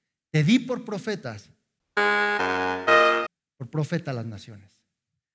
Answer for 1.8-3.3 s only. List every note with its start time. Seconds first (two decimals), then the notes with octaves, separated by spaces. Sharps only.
1.97 G#3
2.39 F#2
2.88 A#2 D#5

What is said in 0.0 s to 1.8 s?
te di por profetas,